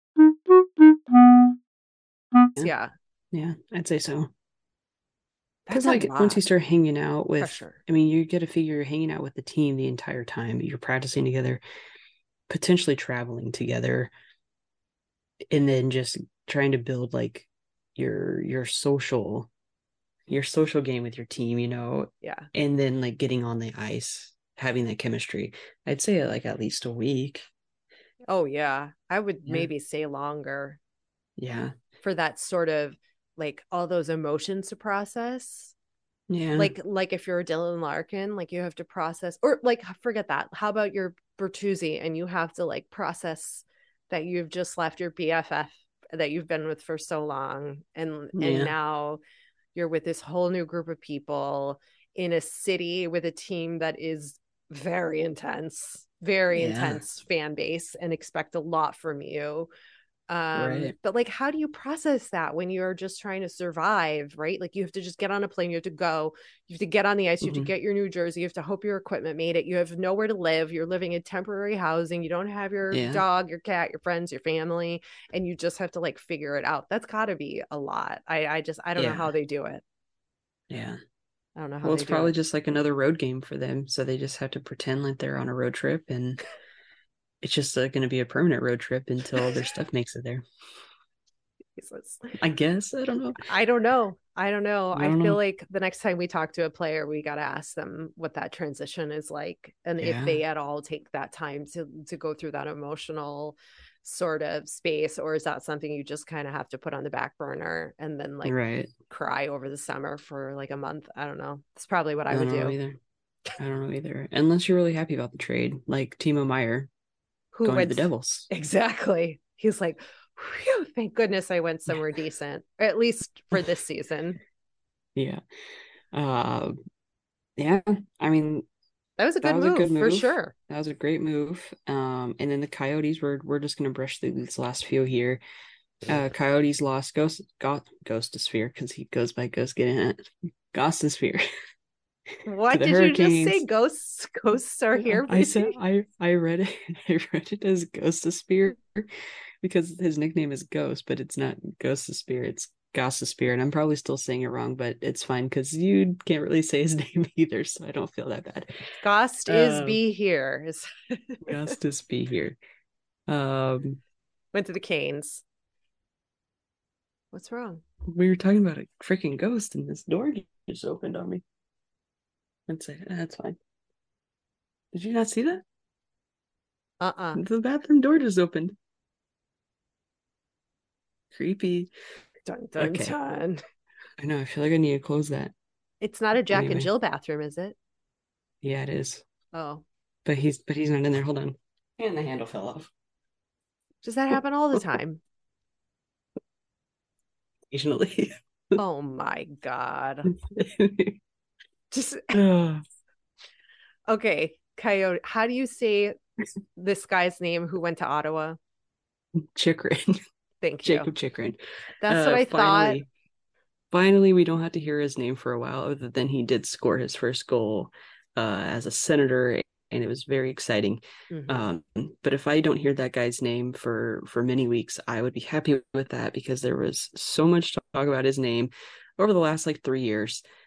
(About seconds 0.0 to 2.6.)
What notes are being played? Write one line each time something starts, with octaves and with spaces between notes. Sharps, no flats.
D#4
F#4
D#4
B3
B3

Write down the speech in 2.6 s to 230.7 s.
Yeah. Yeah. Yeah, I'd say so. That's Because like once you start hanging out with, Pressure. I mean, you got to figure you're hanging out with the team the entire time. You're practicing together, potentially traveling together, and then just trying to build like your your social your social game with your team. You know, Yeah. and then like getting on the ice, having that chemistry. I'd say like at least a week. Oh yeah. I would Yeah. maybe stay longer Yeah, for that sort of like all those emotions to process. yeah, Like like if you're Dylan Larkin, like you have to process or like forget that. How about your Bertuzzi and you have to like process that you've just left your BFF that you've been with for so long and and Yeah. now you're with this whole new group of people in a city with a team that is very intense, very Yeah. intense fan base and expect a lot from you. Um, Right. but like, how do you process that when you're just trying to survive, right? Like, you have to just get on a plane, you have to go, you have to get on the ice, you have to get your New Jersey, you have to hope your equipment made it, you have nowhere to live, you're living in temporary housing, you don't have your Yeah. dog, your cat, your friends, your family, and you just have to like figure it out. That's got to be a lot. I, I just, I don't know how they do it. yeah. I don't know how Well, it's probably it. just like another road game for them. So they just have to pretend like they're on a road trip and it's just uh, going to be a permanent road trip until their stuff makes it there. Jesus. I guess. I don't know. I don't know. I don't know. I I, don't feel know. like the next time we talk to a player, we got to ask them what that transition is like and Yeah. if they at all take that time to to go through that emotional sort of space or is that something you just kind of have to put on the back burner and then like right. cry over the summer for like a month? I don't know. It's probably what I, would don't know either. I don't know either. Unless you're really happy about the trade, like Timo Meier Who going went to the Devils. Exactly. He's like, Phew, thank goodness I went somewhere decent, at least for this season. Yeah. Uh, yeah. I mean, That was a good, was a move, for sure. That was a great move. Um, and then the Coyotes were we're just gonna brush through these last few here. Uh, Coyotes lost Ghost got Ghostosphere because he goes by Ghost getting it. Ghostosphere. What the did you just say? Ghosts, ghosts are here. I said? I I read it I read it as Ghost of Ghostosphere because his nickname is Ghost, but it's not ghost Ghostosphere, it's Ghostosphere, and I'm probably still saying it wrong, but it's fine because you can't really say his name either, so I don't feel that bad. Ghost is Um, be here. Is- Ghost is be here. Um Went to the Canes. What's wrong? we were talking about a freaking ghost and this door just opened on me. Let's say that's fine. Did you not see that? Uh uh The bathroom door just opened. Creepy. Dun dun Okay. dun. I know. I feel like I need to close that. It's not a Jack Anyway. and Jill bathroom, is it? Yeah, it is. Oh, But he's but he's not in there. Hold on. And the handle fell off. does that happen all the time? Occasionally. oh my god. Just okay, Coyote. How do you say this guy's name who went to Ottawa? Chychrun. Thank you. Jakob Chychrun. That's Uh, what I thought. finally- Finally, we don't have to hear his name for a while, other than he did score his first goal uh, as a senator, and it was very exciting. Mhm. Um, but if I don't hear that guy's name for for many weeks, I would be happy with that because there was so much talk about his name over the last like three years.